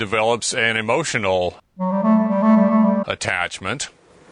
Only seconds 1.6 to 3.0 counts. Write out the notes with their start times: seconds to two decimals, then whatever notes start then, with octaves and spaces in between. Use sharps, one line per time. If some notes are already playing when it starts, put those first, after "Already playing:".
1.79 F#3
1.92 G3
2.03 A3
2.28 G3
2.42 A3
2.56 G3
2.70 A3
2.84 G3